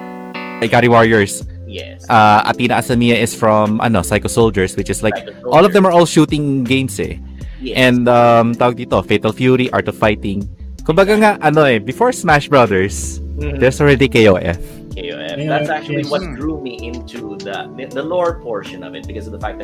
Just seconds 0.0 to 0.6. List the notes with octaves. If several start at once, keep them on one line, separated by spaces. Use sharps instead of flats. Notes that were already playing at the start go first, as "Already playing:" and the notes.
Already playing: F#3 B3 D4
F#3 B3 D4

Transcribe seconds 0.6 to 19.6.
Ikari Warriors. Yes. Uh, Athena Asamiya is from ano Psycho Soldiers, which is like all of them are all shooting games eh. Yes. And um, tawag dito, Fatal Fury, Art of Fighting. Kumbaga nga, ano eh, before Smash Brothers, Mhm. there's already KOF. KOF. Yeah, That's actually yes. what drew me into the the lore portion of it because of the fact that